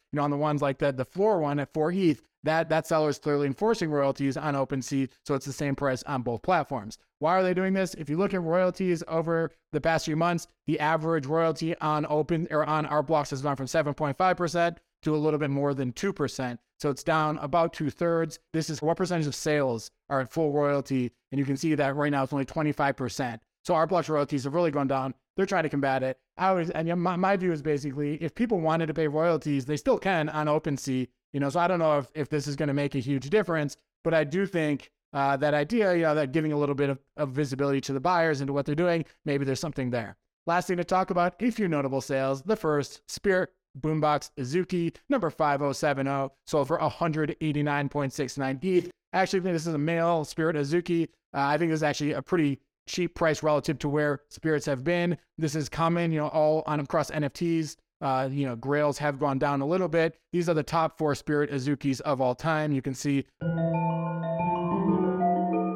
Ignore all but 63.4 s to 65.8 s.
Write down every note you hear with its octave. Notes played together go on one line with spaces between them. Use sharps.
E3 C5
E5
A5
C6
C5
E5
F3 A5
C6
G3 E4
F#3 A4
C5
F5
E4
A4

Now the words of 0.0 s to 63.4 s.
You know, on the ones like the the floor one at 4 ETH, that that seller is clearly enforcing royalties on OpenSea, so it's the same price on both platforms. Why are they doing this? If you look at royalties over the past few months, the average royalty on open or on Artblocks has gone from 7.5% to a little bit more than 2%. So it's down about two thirds. This is what percentage of sales are at full royalty. And you can see that right now it's only 25%. So Artblocks royalties have really gone down. They're trying to combat it. I was, and my, my view is basically if people wanted to pay royalties, they still can on OpenSea. You know, so I don't know if, if this is going to make a huge difference, but I do think uh, that idea, you know, that giving a little bit of, of visibility to the buyers into what they're doing, maybe there's something there. Last thing to talk about, a few notable sales. The first, Spirit Boombox Azuki, number 5070, sold for 189.69 ETH. I actually think this is a male Spirit Azuki. Uh, I think this is actually a pretty cheap price relative to where spirits have been. This is common, you know, all on across NFTs. Uh, you know, grails have gone down a little bit. These are the top four Spirit Azukis of all time. You can see